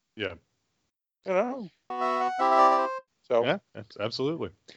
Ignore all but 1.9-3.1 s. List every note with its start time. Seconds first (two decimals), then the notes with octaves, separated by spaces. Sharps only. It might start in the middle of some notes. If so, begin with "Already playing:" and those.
Already playing: B3 F#4
2.01 E5
2.20 F#5
2.39 C4 E4 G4 E5
2.51 E5
2.58 D5
2.71 D5
2.78 C5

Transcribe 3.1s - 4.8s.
So. Yeah, absolutely.